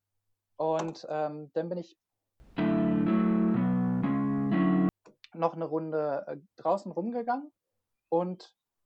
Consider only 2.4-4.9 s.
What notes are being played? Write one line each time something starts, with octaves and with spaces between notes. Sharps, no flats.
F#2 D3 A3 E4
F#3 A3 E4
B2 F#3 B3
C#3 G#3 C#4
D3 F#3 C#4 E4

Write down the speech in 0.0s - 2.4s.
Und ähm, dann bin ich